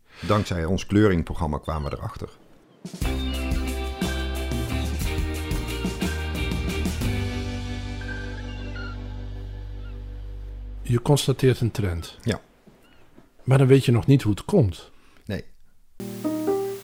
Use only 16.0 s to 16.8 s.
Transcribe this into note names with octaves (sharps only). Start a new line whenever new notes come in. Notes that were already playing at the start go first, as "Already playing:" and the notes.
Already playing: A#2 G3
D#4
G4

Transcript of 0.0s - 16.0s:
Dankzij ons kleuringprogramma kwamen we erachter. Je constateert een trend. Ja. Maar dan weet je nog niet hoe het komt. Nee.